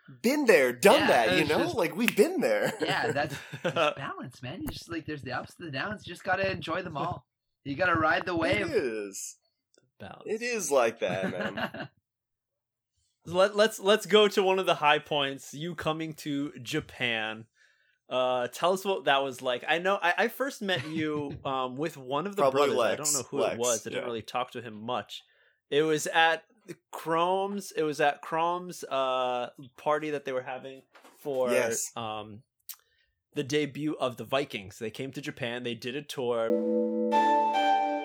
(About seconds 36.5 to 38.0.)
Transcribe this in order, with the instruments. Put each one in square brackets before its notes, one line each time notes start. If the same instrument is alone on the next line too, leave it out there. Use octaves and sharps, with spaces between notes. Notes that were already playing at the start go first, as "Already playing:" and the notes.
Already playing: [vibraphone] A3 E4 B4 D5
[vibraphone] D4 A4 D5 [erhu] A5
[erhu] G5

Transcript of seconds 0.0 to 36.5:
Been there, done Yeah, that, you know, just- like we've been there. yeah, that's it's balance, man. You just like there's the ups and the downs. You just gotta enjoy them all. You gotta ride the wave. is. Balance. It is like that, man. Let, let's let's go to one of the high points. You coming to Japan. Uh, tell us what that was like. I know I, I first met you um, with one of the Probably brothers. I don't know who Lex, it was. I didn't yeah. really talk to him much. It was at Chrome's. It was at Chrome's uh, party that they were having for Yes. um, the debut of the Vikings. They came to Japan. They did a tour.